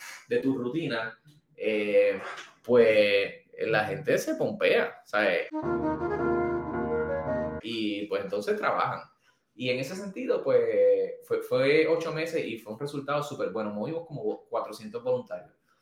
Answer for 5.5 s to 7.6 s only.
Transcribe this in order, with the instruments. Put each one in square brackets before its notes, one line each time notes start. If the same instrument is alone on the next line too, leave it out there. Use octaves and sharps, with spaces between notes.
[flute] D#4
[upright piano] F1 D#2 D#3 [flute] F4
[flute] D#4
F4
G#4
[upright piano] F1 D#2 D#3 [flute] F4
[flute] D#4
[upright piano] F1 D#2 D#3 [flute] F4
[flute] A#4
C#5
[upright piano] F1 D#2 D#3 [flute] D#5